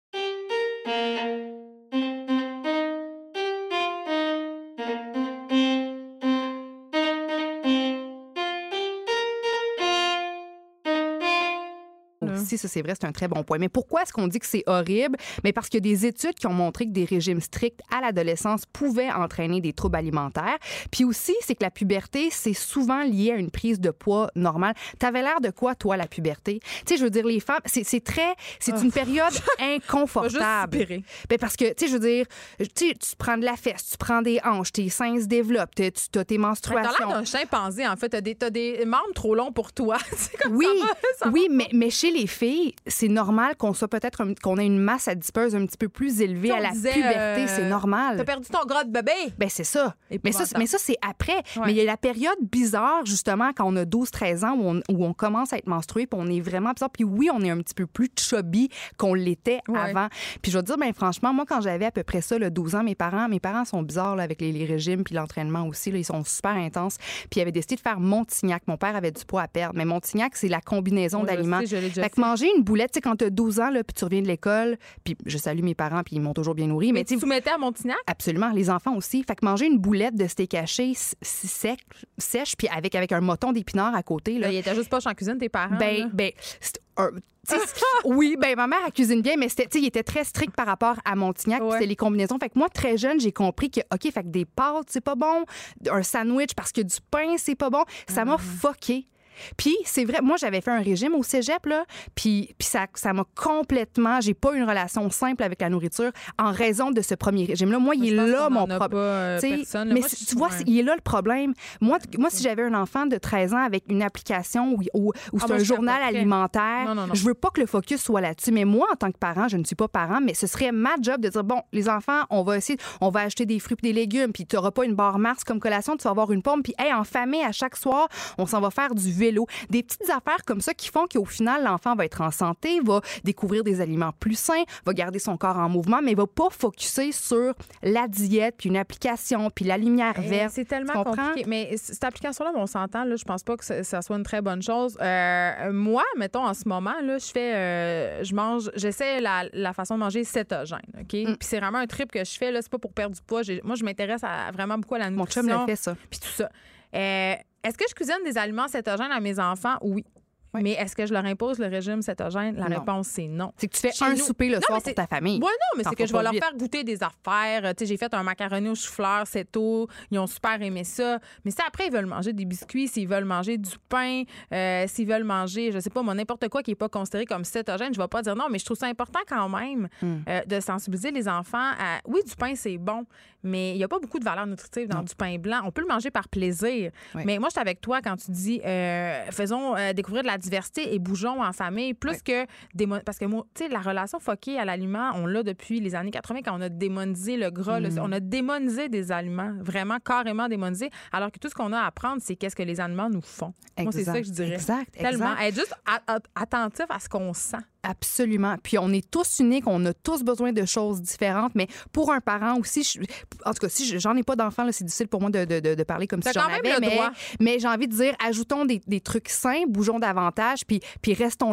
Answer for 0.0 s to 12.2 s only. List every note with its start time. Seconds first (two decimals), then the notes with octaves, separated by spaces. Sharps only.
0.14 G4
0.50 A#4
0.86 A#3
1.92 C4
2.28 C4
2.64 D#4
3.35 G4
3.71 F4
4.07 D#4
4.78 A#3
5.14 C4
5.50 C4
6.22 C4
6.93 D#4
7.29 D#4
7.64 C4
8.36 F4
8.71 G4
9.07 A#4
9.43 A#4
9.79 F4
10.85 D#4
11.22 F4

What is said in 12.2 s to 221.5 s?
là. aussi, ça c'est vrai, c'est un très bon point. Mais pourquoi est-ce qu'on dit que c'est horrible? Mais parce qu'il y a des études qui ont montré que des régimes stricts à l'adolescence pouvaient entraîner des troubles alimentaires. Puis aussi, c'est que la puberté, c'est souvent lié à une prise de poids normale. T'avais l'air de quoi, toi, la puberté? Tu sais, je veux dire, les femmes, c'est très, c'est une période inconfortable. Ben parce que, tu sais, je veux dire, tu prends de la fesse, tu prends des hanches, tes seins se développent, tu as tes Mais T'as menstruations. l'air d'un chimpanzé, en fait. T'as des, t'as des membres trop longs pour toi. Comme Oui, ça va, ça va oui, mais, mais chez les filles, c'est normal qu'on soit peut-être qu'on ait une masse adipeuse un petit peu plus élevée à la disait, puberté, euh, c'est T'as normal. perdu ton gras de bébé. Ben c'est ça. Mais ça, mais ça c'est après. Ouais. Mais il y a la période bizarre justement quand on a 12-13 ans où on, où on commence à être menstrué, puis on est vraiment bizarre. Puis oui, on est un petit peu plus chubby qu'on l'était Ouais. avant. Puis je veux dire, ben franchement, moi quand j'avais à peu près ça, le 12 ans, mes parents, mes parents sont bizarres là, avec les, les régimes puis l'entraînement aussi. Là, ils sont super intenses. Puis ils avaient décidé de faire Montignac. Mon père avait du poids à perdre, mais Montignac c'est la combinaison Ouais, d'aliments. Fait que manger une boulette, tu sais, quand t'as 12 ans, là, puis tu reviens de l'école, puis je salue mes parents, puis ils m'ont toujours bien nourri, mais, Mais tu tu à Montignac? Absolument, les enfants aussi. Fait que manger une boulette de steak haché sec, sèche, puis avec, avec un moton d'épinards à côté. Là, Là, il était juste pas en cuisine, tes parents. là. ben, ben, un- sais, c'est- oui, ben ma mère elle cuisine bien, mais il était très strict par rapport à Montignac, Ouais. c'était les combinaisons. Fait que moi, très jeune, j'ai compris que, OK, fait que des pâtes, c'est pas bon, un sandwich parce que du pain, c'est pas bon. Ça m'a fucké. Puis c'est vrai, moi j'avais fait un régime au cégep là, puis puis ça ça m'a complètement, j'ai pas une relation simple avec la nourriture en raison de ce premier régime là. Moi, il est là mon problème. euh, mais Moi, c'est- tu vois, c'est- il est là le problème. Moi, moi si j'avais un enfant de 13 ans avec une application où c'est Ah, moi, un journal alimentaire, Non, non, non. je veux pas que le focus soit là-dessus. Mais moi, en tant que parent, je ne suis pas parent, mais ce serait ma job de dire bon, les enfants, on va essayer, on va acheter des fruits et des légumes, puis tu n'auras pas une barre Mars comme collation, tu vas avoir une pomme, puis hey, en famille, à chaque soir, on s'en va faire du vélo. Des petites affaires comme ça qui font qu'au final, l'enfant va être en santé, va découvrir des aliments plus sains, va garder son corps en mouvement, mais va pas focuser sur la diète, puis une application, puis la lumière Eh, verte. C'est tellement compliqué. Mais cette application-là, on s'entend, là, je pense pas que ça, ça soit une très bonne chose. Euh, moi, mettons, en ce moment, là, je fais, euh, je mange, j'essaie la, la façon de manger cétogène, OK? Mm. Puis c'est vraiment un trip que je fais, là, c'est pas pour perdre du poids. Moi, je m'intéresse vraiment beaucoup à la Mon nutrition. chum le fait, ça. Puis tout ça. Euh, est-ce que je cuisine des aliments cétogènes à mes enfants? Oui. Mais est-ce que je leur impose le régime cétogène? La Non. réponse, c'est non. C'est que tu fais Chez un nous- souper le Non, soir pour ta famille. Ouais, non, mais c'est que je vais leur vite. faire goûter des affaires. Tu sais, j'ai fait un macaroni au chou-fleur, c'est tôt. Ils ont super aimé ça. Mais si après, ils veulent manger des biscuits, s'ils veulent manger du pain, euh, s'ils veulent manger, je sais pas, moi, n'importe quoi qui est pas considéré comme cétogène, je vais pas dire non, mais je trouve ça important quand même Hmm. euh, de sensibiliser les enfants à. Oui, du pain, c'est bon, mais il y a pas beaucoup de valeur nutritive dans du pain blanc. On peut le manger par plaisir. Oui. Mais moi, je suis avec toi quand tu dis euh, faisons euh, découvrir de la diversité et bougeons en famille plus que parce que moi, tu sais la relation foquée à l'aliment, on l'a depuis les années 80 quand on a démonisé le gras, là, on a démonisé des aliments, vraiment carrément démonisé, alors que tout ce qu'on a à apprendre, c'est qu'est-ce que les aliments nous font. Moi, c'est ça que je dirais. Exact, Tellement exact. être juste a- a- attentif à ce qu'on sent. Absolument. Puis on est tous uniques, on a tous besoin de choses différentes, mais pour un parent aussi, je- en tout cas, si je- j'en ai pas d'enfant, c'est difficile pour moi de, de- de- parler comme si j'en avais, le mais, droit. mais j'ai envie de dire, ajoutons des, des trucs sains, bougeons davantage, puis, puis restons